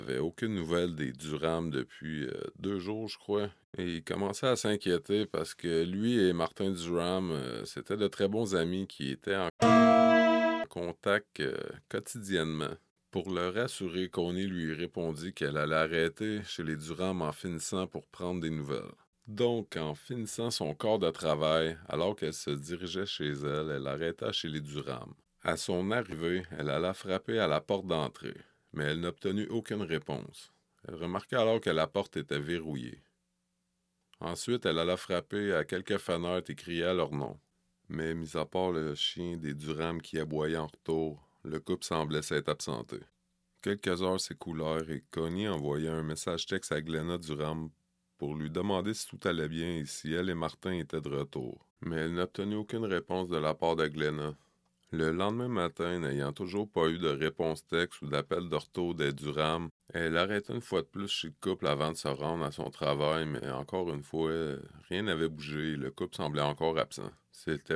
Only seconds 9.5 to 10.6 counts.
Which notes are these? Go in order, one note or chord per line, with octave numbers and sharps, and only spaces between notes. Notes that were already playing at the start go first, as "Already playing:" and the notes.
A#3 E4